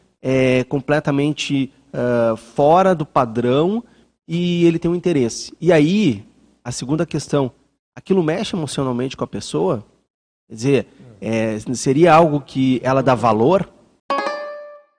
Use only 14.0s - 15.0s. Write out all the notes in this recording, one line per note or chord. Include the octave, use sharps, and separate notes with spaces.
C#4
G#4
D5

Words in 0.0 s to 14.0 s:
é completamente uh, fora do padrão e ele tem um interesse. E aí, a segunda questão, aquilo mexe emocionalmente com a pessoa? Quer dizer, é, seria algo que ela dá valor?